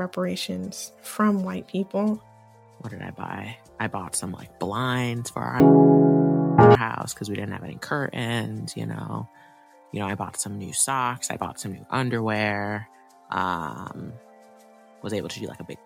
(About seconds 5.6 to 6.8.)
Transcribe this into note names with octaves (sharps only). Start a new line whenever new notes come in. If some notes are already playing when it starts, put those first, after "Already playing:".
Already playing: C#3 E3 G#3 C#4 F#4
A#2 G#3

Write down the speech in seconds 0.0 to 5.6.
reparations from white people. What did I buy? I bought some like blinds for our